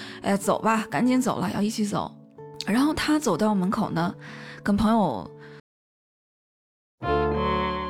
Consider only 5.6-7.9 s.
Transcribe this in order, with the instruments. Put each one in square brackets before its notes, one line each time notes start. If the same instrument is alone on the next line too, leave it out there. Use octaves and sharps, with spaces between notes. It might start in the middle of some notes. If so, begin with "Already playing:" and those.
[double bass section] D2 [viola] F4 A4
[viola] F#3 C6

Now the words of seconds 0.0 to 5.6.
：“哎，走吧，赶紧走了，要一起走。”然后他走到门口呢，跟朋友